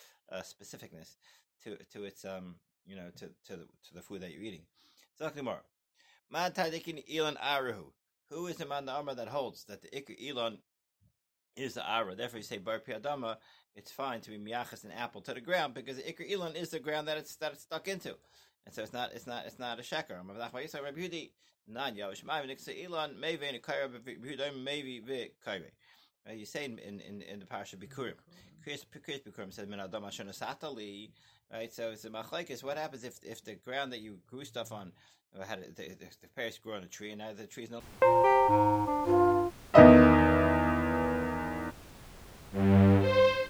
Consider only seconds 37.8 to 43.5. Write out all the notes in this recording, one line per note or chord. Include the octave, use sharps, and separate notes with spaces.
A#2 C5 A#5
G4
G#2
D4
G2 F4
E2 D#3 B4 D#5 E5
G2
C5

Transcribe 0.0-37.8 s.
uh, specificness to to its um you know to to the, to the food that you're eating. More. Man Elon Arahu. Who is the man the armor that holds that the Iker Elon is the Ara. Therefore, you say Bar Piadama, it's fine to be Miachas an apple to the ground because the Iker Elon is the ground that it's that it's stuck into. And so it's not it's not it's not a sheker. You say in in in, the parasha Bikurim, Chris Bikurim says Min Adam Satali. Right, so it's a machlekes. What happens if if the ground that you grew stuff on had the, the, the pears grew on a tree and now the tree is no